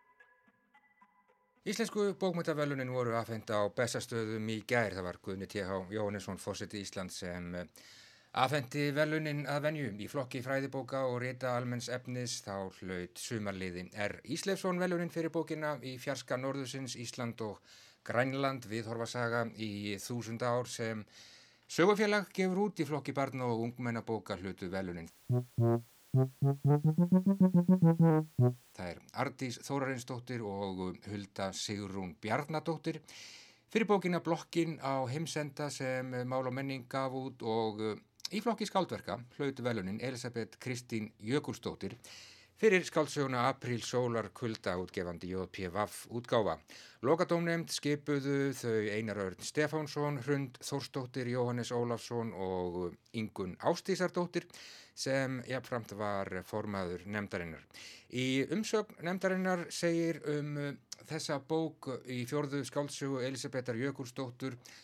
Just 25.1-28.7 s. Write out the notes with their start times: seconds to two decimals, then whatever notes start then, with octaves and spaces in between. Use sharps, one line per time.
25.30 B2
25.58 A#2
26.14 C3
26.42 C#3
26.65 C#3
26.70 D3
26.84 D#3
26.98 F3
27.12 F#3
27.26 G3
27.41 F#3
27.54 F3
27.69 F#3
27.82 E3
28.00 E3
28.10 D#3
28.39 B2